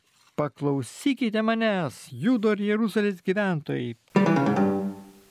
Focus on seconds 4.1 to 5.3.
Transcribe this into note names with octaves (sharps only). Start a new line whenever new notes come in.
G3
E3
C#3
G#2
G2